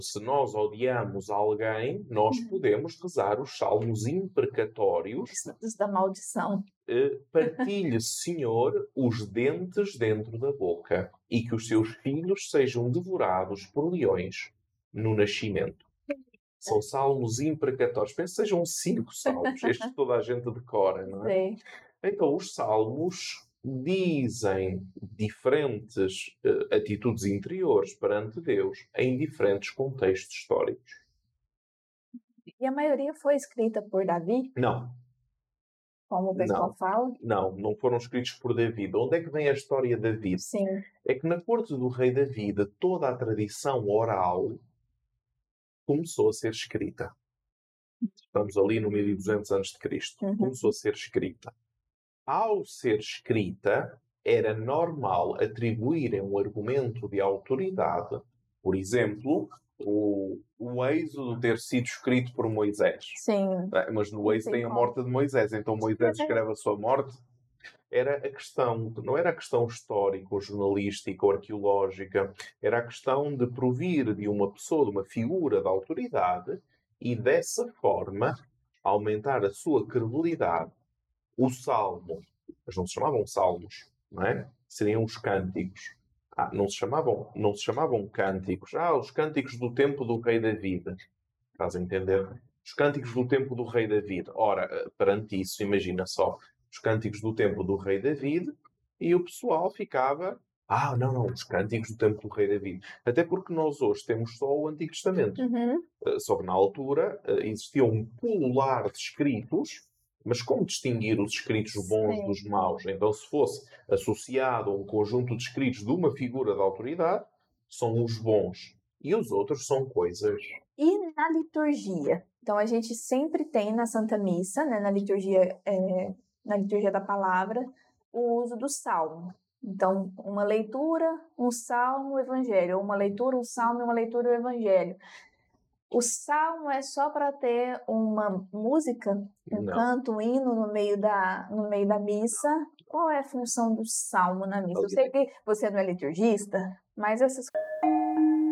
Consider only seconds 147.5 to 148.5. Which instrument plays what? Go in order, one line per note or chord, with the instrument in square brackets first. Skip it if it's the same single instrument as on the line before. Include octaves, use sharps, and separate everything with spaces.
[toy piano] D#5
D#4 F#5 A5
D#4